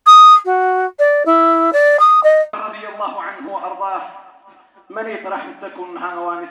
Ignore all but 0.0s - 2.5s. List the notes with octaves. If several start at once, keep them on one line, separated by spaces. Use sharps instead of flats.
D#6
F#4
D5
E4
D5
D#6
D#5